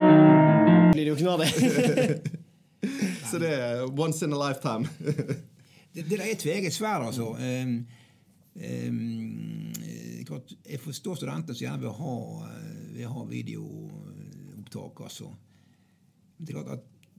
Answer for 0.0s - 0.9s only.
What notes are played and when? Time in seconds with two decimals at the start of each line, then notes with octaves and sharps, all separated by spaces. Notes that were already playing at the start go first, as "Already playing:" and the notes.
Already playing: F#3 D#4
0.09 D#3
0.28 C3
0.48 A2
0.67 F3